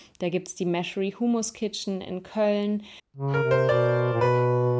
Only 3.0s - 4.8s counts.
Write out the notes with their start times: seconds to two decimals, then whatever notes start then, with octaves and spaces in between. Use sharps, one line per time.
3.16 C#3
3.34 A#4
3.43 C3
3.51 C5
3.69 B2 D5
4.13 A#2
4.21 B2 B4